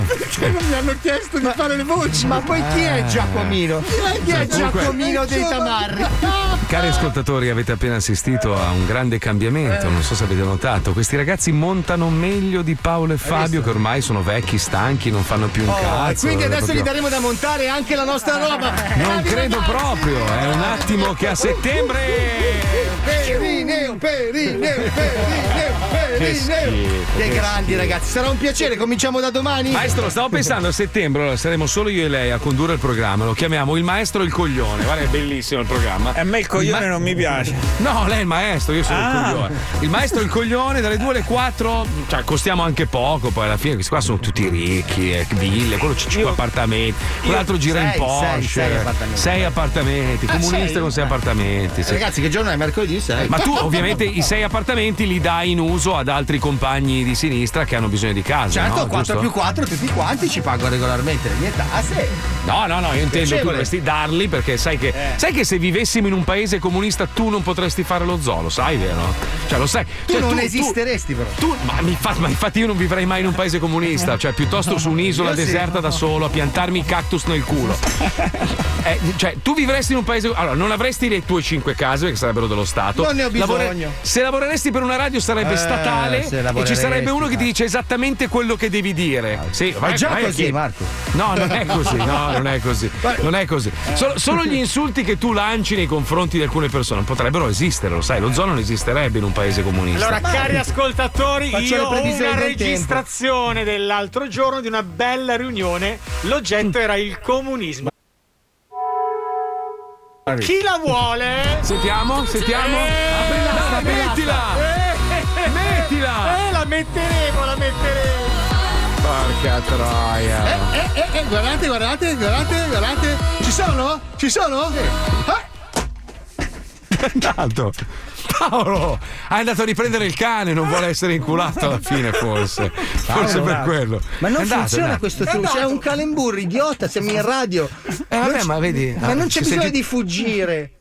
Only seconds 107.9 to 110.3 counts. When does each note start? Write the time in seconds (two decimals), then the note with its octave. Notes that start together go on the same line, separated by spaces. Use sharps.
108.71 G#4 A4 F#5 B5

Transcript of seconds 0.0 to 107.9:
Perché non mi hanno chiesto di fare le voci? Ma poi chi è Giacomino? Chi è Comunque- Giacomino dei Tamarri? Cari ascoltatori, avete appena assistito a un grande cambiamento, non so se avete notato. Questi ragazzi montano meglio di Paolo e Fabio, che ormai sono vecchi, stanchi, non fanno più un Oh, cazzo. quindi adesso proprio- gli daremo da montare anche la nostra roba. Non credo proprio, è un attimo che a settembre. Perineo, perineo, perineo, Che perineo. Che che grandi ragazzi, sarà un piacere, cominciamo da domani. Maestro, stavo pensando a settembre, allora, saremo solo io e lei a condurre il programma. Lo chiamiamo il maestro e il coglione. Guarda, è bellissimo il programma. A me il coglione non mi piace. No, lei è il maestro, io sono il Ah. coglione. Il maestro e il coglione dalle 2 alle 4, cioè costiamo anche poco, poi alla fine questi qua sono tutti ricchi, eh, ville, quello c'ha 5 appartamenti, quell'altro gira in sei, Porsche. sei, sei appartamenti. Sei appartamenti, Ah, comunista sei? con sei appartamenti. sì. Ragazzi, che giorno è? Mercoledì 6. Ma tu ovviamente i sei appartamenti li dai in uso ad altri compagni di sinistra che hanno bisogno di casa. Certo, no? 4 Giusto? più 4, tutti quanti ci pago regolarmente le mie tasse. No, no, no, io intendo tu dovresti darli perché sai che, sai che se vivessimo in un paese comunista tu non potresti fare lo zoo, lo sai, vero? Cioè, lo sai. Tu Cioè, non esisteresti, però. Tu, ma, fa- ma infatti io non vivrei mai in un paese comunista, cioè piuttosto su un'isola Io sì. deserta da solo a piantarmi i cactus nel culo. Eh, cioè, tu vivresti in un paese. Allora, non avresti le tue cinque case che sarebbero dello Stato. Non ne ho bisogno. se lavoreresti per una radio sarebbe Eh, statale e ci sarebbe uno che ti dice esattamente quello che devi dire. Sì, vai, È già vai così. Marco. No, non è così, no, non è così. Non è così. Solo, solo gli insulti che tu lanci nei confronti di alcune persone potrebbero esistere, lo sai, lo zoo non esisterebbe in un paese comunista. Allora, cari ascoltatori, Faccio io ho una del tempo. registrazione dell'altro giorno di una bella riunione. L'oggetto era il comunismo.